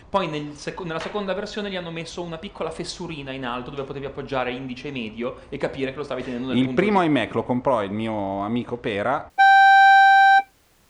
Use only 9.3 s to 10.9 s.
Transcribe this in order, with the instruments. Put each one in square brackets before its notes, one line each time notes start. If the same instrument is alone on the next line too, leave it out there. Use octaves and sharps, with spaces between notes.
[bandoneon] G5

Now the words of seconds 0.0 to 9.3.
Poi nel seco- nella seconda versione gli hanno messo una piccola fessurina in alto dove potevi appoggiare indice e medio e capire che lo stavi tenendo nel Il punto primo di- iMac lo comprò il mio amico Pera.